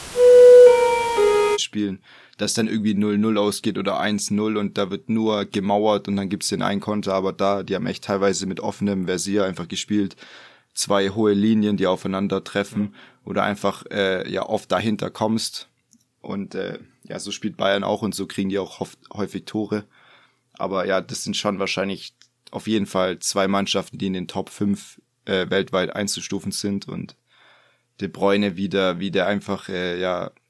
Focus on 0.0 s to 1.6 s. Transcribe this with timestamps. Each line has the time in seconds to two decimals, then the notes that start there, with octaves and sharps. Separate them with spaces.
0.15 B4
0.66 A#4
1.17 G#4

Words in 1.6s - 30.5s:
spielen, dass dann irgendwie 0-0 ausgeht oder 1-0 und da wird nur gemauert und dann gibt's den einen Konter. Aber da, die haben echt teilweise mit offenem Versier einfach gespielt. Zwei hohe Linien, die aufeinander treffen mhm. oder einfach äh, ja oft dahinter kommst. Und äh, ja, so spielt Bayern auch und so kriegen die auch häufig Tore. Aber ja, das sind schon wahrscheinlich auf jeden Fall zwei Mannschaften, die in den Top 5 äh, weltweit einzustufen sind und De Bruyne wieder, wie der einfach äh, ja